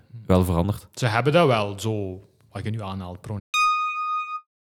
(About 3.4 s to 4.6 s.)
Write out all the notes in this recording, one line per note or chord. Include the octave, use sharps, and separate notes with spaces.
D#6